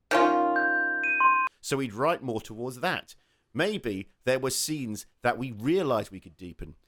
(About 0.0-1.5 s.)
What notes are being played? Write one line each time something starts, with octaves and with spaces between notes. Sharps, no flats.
D#3 C#4 F4
G6
D#7
C6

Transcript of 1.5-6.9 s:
So he'd write more towards that. Maybe there were scenes that we realised we could deepen.